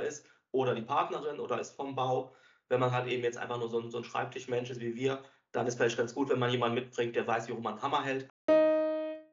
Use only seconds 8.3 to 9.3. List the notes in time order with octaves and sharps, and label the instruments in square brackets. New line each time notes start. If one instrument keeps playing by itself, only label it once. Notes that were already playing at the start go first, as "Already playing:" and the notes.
[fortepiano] D#4